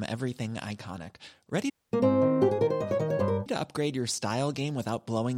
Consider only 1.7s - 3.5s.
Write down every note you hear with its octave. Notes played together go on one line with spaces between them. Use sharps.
A#3
G#2 C4
D#3
G#2 G4
G#4
D#3 A#4
C5
G2 D#5
C#5
D#3 D#5
C#5
G2 C5
A#4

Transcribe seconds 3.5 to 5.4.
to upgrade your style game without blowing